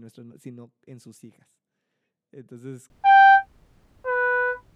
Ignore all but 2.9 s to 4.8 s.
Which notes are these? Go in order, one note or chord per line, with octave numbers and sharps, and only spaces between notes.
G5
B4